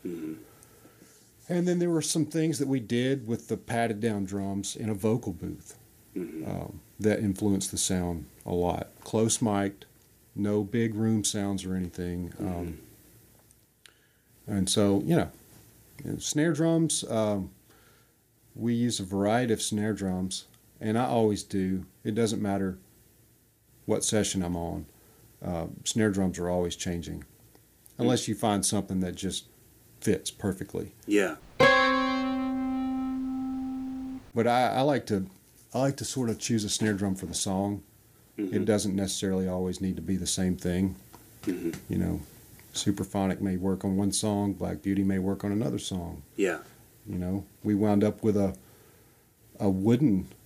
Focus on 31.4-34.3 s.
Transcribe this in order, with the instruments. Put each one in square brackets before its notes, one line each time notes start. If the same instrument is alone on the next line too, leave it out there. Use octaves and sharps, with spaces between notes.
[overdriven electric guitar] C4 G5 [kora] C5 C#5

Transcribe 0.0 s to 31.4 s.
Mm-hmm. And then there were some things that we did with the padded down drums in a vocal booth Mm-hmm. um, that influenced the sound a lot. Close mic'd, no big room sounds or anything. Um, and so, you know, snare drums, um, we use a variety of snare drums, and I always do. It doesn't matter what session I'm on. Uh, snare drums are always changing, unless you find something that just fits perfectly. Yeah.